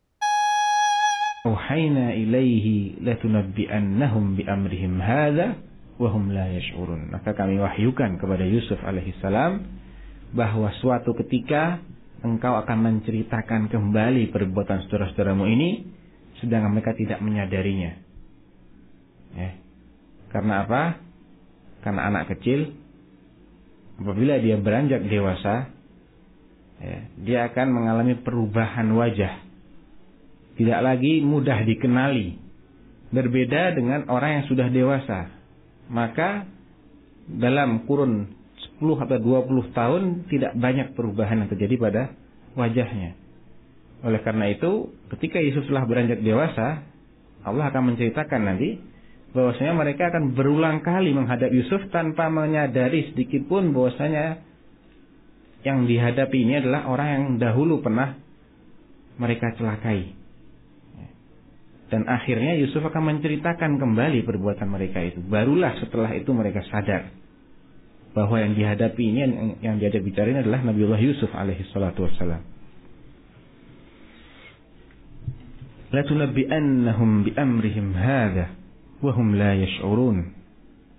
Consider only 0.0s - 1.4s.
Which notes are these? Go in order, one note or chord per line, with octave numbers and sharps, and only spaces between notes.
G#5